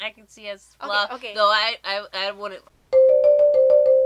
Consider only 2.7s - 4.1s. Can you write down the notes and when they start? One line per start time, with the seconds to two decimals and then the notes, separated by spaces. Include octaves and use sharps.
2.93 C5
3.09 D5
3.24 D5
3.39 D5
3.54 C5
3.70 D5
3.86 C5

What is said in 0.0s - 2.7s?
I can see as Okay, fluff. okay. Though I, I, I wouldn't.